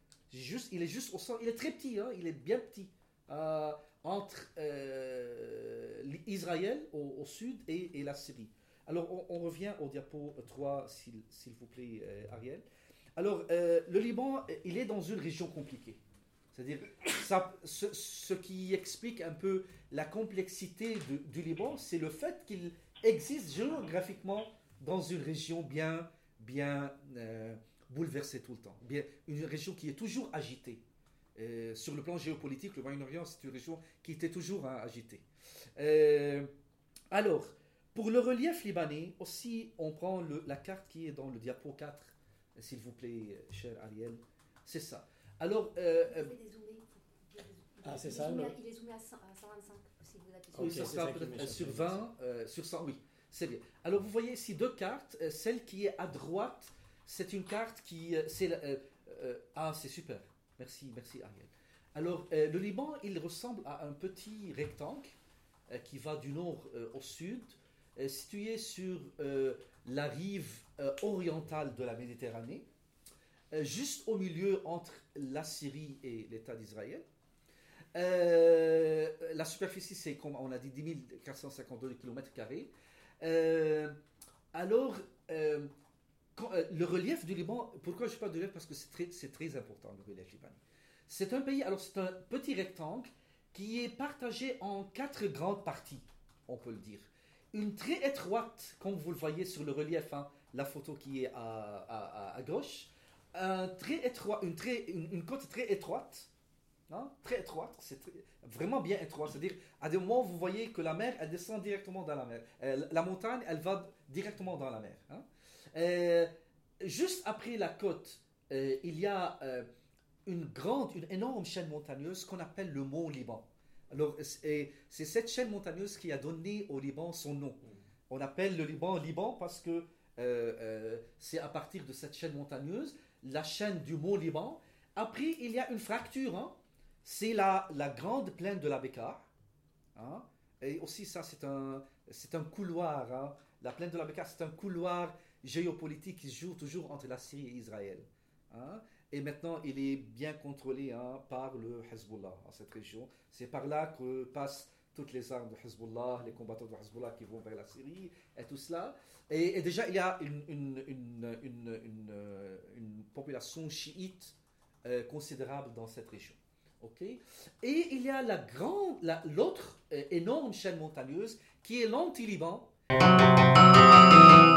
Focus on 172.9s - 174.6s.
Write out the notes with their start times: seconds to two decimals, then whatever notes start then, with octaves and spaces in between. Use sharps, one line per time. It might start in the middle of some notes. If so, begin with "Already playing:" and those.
Already playing: C3
173.00 F#3
173.19 C3
173.37 C3
173.55 F#3 E6
173.74 C3 D#6
173.88 D#6
173.92 F#3 E6
174.11 E3 E6
174.29 E3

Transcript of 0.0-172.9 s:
Il est juste au centre, il est très petit, hein, il est bien petit, euh, entre euh, l'Israël au, sud et, la Syrie. Alors, on, revient au diapo 3, s'il vous plaît, euh, Ariel. Alors, le Liban, il est dans une région compliquée. C'est-à-dire, ce, qui explique un peu la complexité du Liban, c'est le fait qu'il existe géographiquement dans une région bien, bien bouleversée tout le temps. Une région qui est toujours agitée. Euh, sur le plan géopolitique, le Moyen-Orient, c'est une région qui était toujours hein, agitée. Euh, alors, pour le relief libanais, aussi, on prend le- la carte qui est dans le diapo 4, s'il vous plaît, cher Ariel. C'est ça. Alors, euh, euh, Vous pouvez dézoomer. Ah, c'est Il est ça, zoomé le- à- Il est zoomé à 100 à 125 si vous appuyez sur Ok, oui, ça sur 20, euh, sur 100, oui. C'est bien. Alors vous voyez ici deux cartes. Celle qui est à droite, c'est une carte qui... euh, c'est la- ah, c'est super. Merci, merci Ariel. Alors euh, le Liban, il ressemble à un petit rectangle euh, qui va du nord euh, au sud, situé sur la rive orientale de la Méditerranée, juste au milieu entre la Syrie et l'État d'Israël. La superficie, c'est comme on a dit 10 452 km. Alors, euh, le relief du Liban, pourquoi je parle de relief? Parce que c'est très, important, le relief libanais. C'est un pays, alors c'est un petit rectangle qui est partagé en quatre grandes parties, on peut le dire. Une très étroite, comme vous le voyez sur le relief, hein, la photo qui est à, gauche, une, très, une côte très étroite, hein, très étroite, c'est très- vraiment bien étroit. C'est-à-dire, à des moments, vous voyez que la mer, elle descend directement dans la mer. Euh, la montagne, elle va directement dans la mer. hein. Euh, juste après la côte, euh, il y a une grande, une énorme chaîne montagneuse qu'on appelle le mont Liban. Alors, c'est cette chaîne montagneuse qui a donné au Liban son nom. On appelle le Liban Liban parce que c'est à partir de cette chaîne montagneuse, la chaîne du mont Liban. Après, il y a une fracture. hein. C'est la, la grande plaine de la Bécar. hein. Et aussi, ça, c'est un, c'est un couloir. hein. La plaine de la Bécar, c'est un couloir géopolitique qui se joue toujours entre la Syrie et Israël. hein. Et maintenant, il est bien contrôlé par le Hezbollah, cette région. C'est par là que passent toutes les armes de Hezbollah, les combattants de Hezbollah qui vont vers la Syrie, et tout cela. Et, déjà, il y a une population chiite euh, considérable dans cette région. Ok Et il y a la grande, la- l'autre euh, énorme chaîne montagneuse qui est l'anti-Liban,